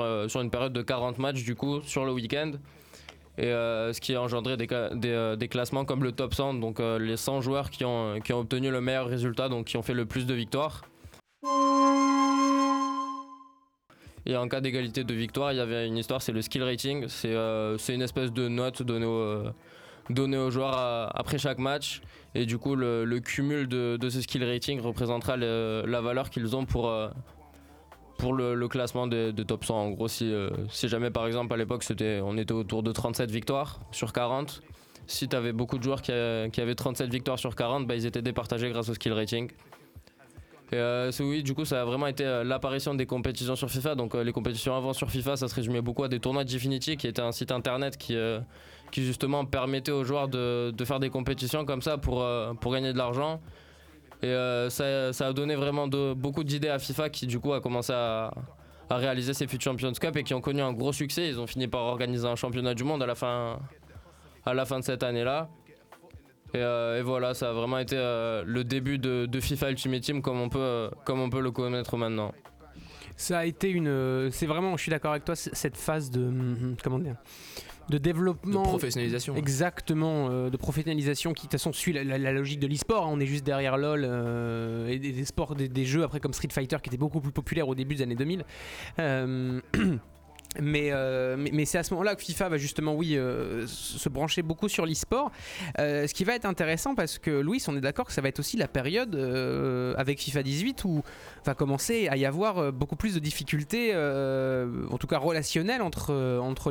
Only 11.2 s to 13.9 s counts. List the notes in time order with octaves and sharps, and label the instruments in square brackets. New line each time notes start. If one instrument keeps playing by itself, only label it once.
[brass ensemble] C#4 [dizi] C6